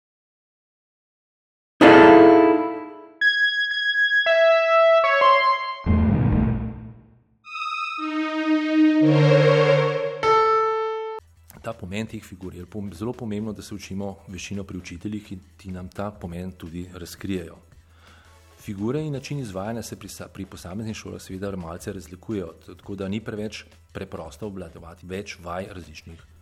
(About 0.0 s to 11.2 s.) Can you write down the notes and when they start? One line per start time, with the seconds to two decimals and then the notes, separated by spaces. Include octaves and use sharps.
1.81 D#4 E4 G#4 A4 D5 F5
3.21 G#6
3.71 G#6
4.26 E5
5.04 C#5
5.21 C6
5.86 E2 G2 A3
6.08 C#2 G2 B2 D#3
6.32 B1 A#2 A3
7.43 D#6 E6
7.97 D#4
9.00 D3 A#4 C5 C#5
10.23 A4